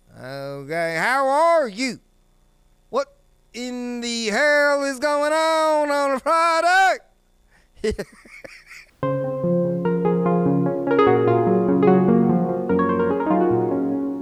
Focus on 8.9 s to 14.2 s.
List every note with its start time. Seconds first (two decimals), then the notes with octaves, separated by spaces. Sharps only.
9.03 C#3 C5
9.24 C4
9.44 F3
9.65 C#3
9.85 F3 A#4
10.05 F3 G#4
10.26 F3 F4
10.46 C#3
10.66 C#4
10.87 C#4 A#4
10.99 G#4
11.07 A#2 F#4
11.27 A#2 F4
11.47 F#3
11.68 C#3
11.83 G#4
11.87 F#3 F#4
12.08 A#3
12.29 F3
12.49 F3
12.69 F#2 A#4
12.79 C#5
12.89 F#2 C5
12.99 A#4
13.09 C#4 G#4
13.20 A#4
13.26 D#4
13.30 F#3 F4
13.40 F#4
13.50 A#2
13.71 C#4
13.92 C#4